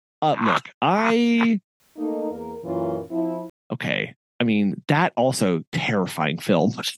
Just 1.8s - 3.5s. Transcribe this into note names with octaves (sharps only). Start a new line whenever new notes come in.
A3 A#3 D#4
E2 A#3 A#4
F#2 A#2 E3 C#4 F4
F3 C4 E4